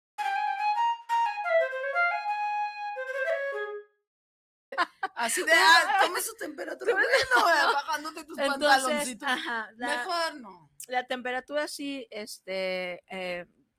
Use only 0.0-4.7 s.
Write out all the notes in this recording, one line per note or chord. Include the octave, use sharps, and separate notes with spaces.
G#5
G5
G#5
G5
G#5
A#5
A#5
G#5
F5
E5
C5
C5
C#5
F5
G#5
G#5
C5
C5
C#5
C5
E5
C#5
G#4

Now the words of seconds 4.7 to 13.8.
así de, ah, tome su temperatura. Eh, bajándote tus Entonces, pantaloncitos. ajá, la, Mejor no. la temperatura sí, este, eh,